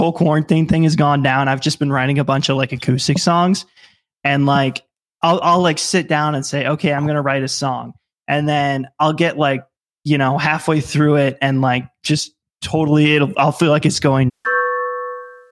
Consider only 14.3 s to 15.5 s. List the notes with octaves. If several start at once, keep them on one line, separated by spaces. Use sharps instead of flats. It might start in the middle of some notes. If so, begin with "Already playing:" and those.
B4 C#6 E6 G6 A6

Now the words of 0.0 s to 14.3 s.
whole quarantine thing has gone down, I've just been writing a bunch of like acoustic songs, and like, I'll I'll like sit down and say, okay, I'm gonna write a song, and then I'll get like, you know, halfway through it, and like, just totally, it'll I'll feel like it's going